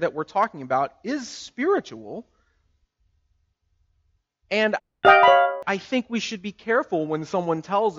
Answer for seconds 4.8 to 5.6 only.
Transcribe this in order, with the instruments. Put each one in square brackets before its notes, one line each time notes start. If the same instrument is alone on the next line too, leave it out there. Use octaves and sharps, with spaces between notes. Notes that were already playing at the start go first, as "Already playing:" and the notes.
[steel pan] G4 D#5 G5 [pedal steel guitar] F5
[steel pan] C#5 B5